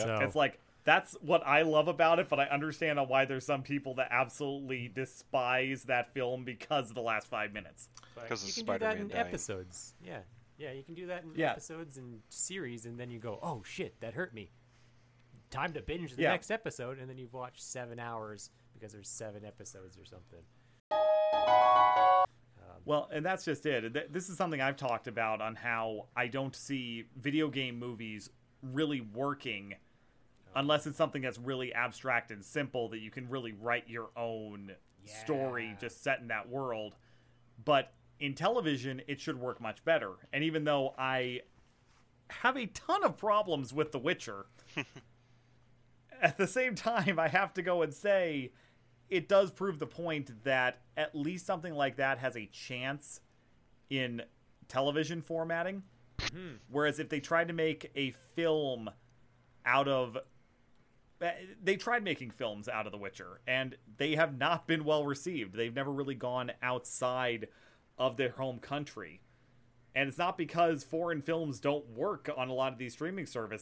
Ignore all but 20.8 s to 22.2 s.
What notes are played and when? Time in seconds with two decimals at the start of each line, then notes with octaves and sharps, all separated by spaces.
20.91 D#5 G#5
21.33 D#5 G#5
21.47 F#5 B5
21.61 G#5 C#6
21.75 F#5 B5
21.96 C#5 F#5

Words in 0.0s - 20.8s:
So, It's like that's what I love about it, but I understand why there's some people that absolutely despise that film because of the last five minutes. but 'Cause you of can do that in dying. episodes yeah yeah you can do that in Yeah. episodes and series and then you go oh shit that hurt me time to binge the Yeah. next episode and then you've watched seven hours because there's seven episodes or something